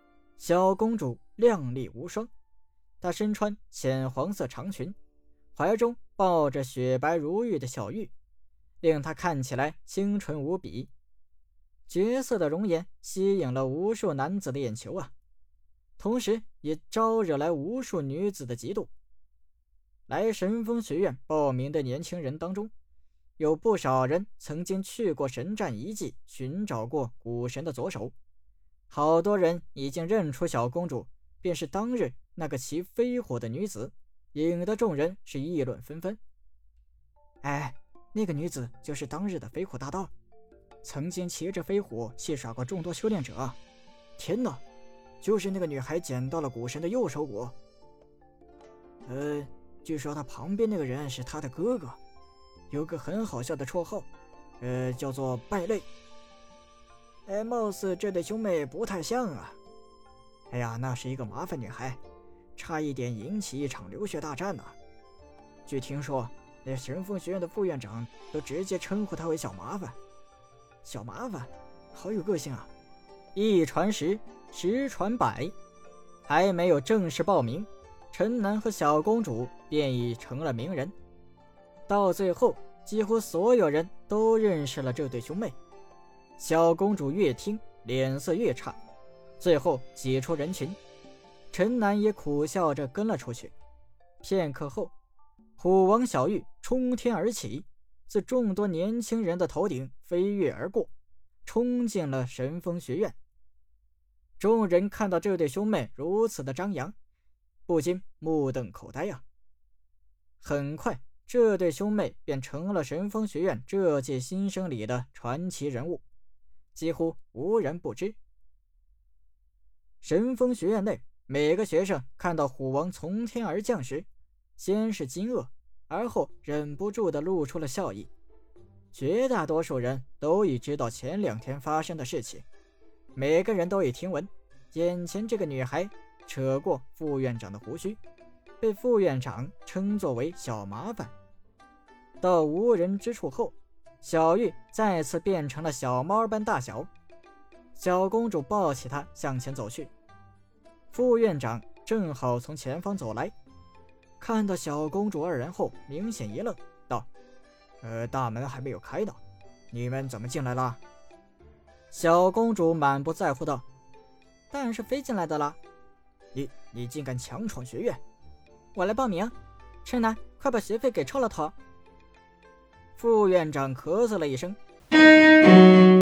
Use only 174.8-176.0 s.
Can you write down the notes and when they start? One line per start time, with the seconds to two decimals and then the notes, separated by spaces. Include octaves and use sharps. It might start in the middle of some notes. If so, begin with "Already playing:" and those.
174.92 D#4
175.42 F#3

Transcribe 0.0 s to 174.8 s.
小公主靓丽无双，她身穿浅黄色长裙，怀中抱着雪白如玉的小玉。令她看起来清纯无比，绝色的容颜吸引了无数男子的眼球啊，同时也招惹来无数女子的嫉妒。来神风学院报名的年轻人当中，有不少人曾经去过神战遗迹，寻找过古神的左手，好多人已经认出小公主便是当日那个骑飞火的女子，引得众人是议论纷纷。哎。那个女子就是当日的飞虎大盗，曾经骑着飞虎戏耍过众多修炼者。天哪，就是那个女孩捡到了古神的右手骨。呃，据说她旁边那个人是她的哥哥，有个很好笑的绰号，呃，叫做败类。哎，貌似这对兄妹不太像啊。哎呀，那是一个麻烦女孩，差一点引起一场流血大战呢。据听说。连神风学院的副院长都直接称呼他为“小麻烦”，小麻烦，好有个性啊！一传十，十传百，还没有正式报名，陈南和小公主便已成了名人。到最后，几乎所有人都认识了这对兄妹。小公主越听脸色越差，最后挤出人群，陈南也苦笑着跟了出去。片刻后。虎王小玉冲天而起，自众多年轻人的头顶飞跃而过，冲进了神风学院。众人看到这对兄妹如此的张扬，不禁目瞪口呆呀。很快，这对兄妹便成了神风学院这届新生里的传奇人物，几乎无人不知。神风学院内，每个学生看到虎王从天而降时，先是惊愕。而后忍不住的露出了笑意，绝大多数人都已知道前两天发生的事情，每个人都已听闻，眼前这个女孩扯过副院长的胡须，被副院长称作为小麻烦。到无人之处后，小玉再次变成了小猫般大小。小公主抱起她向前走去，副院长正好从前方走来，看到小公主二人后，明显一愣，道。呃，大门还没有开呢，你们怎么进来了？小公主满不在乎道：“当然是飞进来的了。你你竟敢强闯学院！我来报名。陈南，快把学费给臭老头。”副院长咳嗽了一声，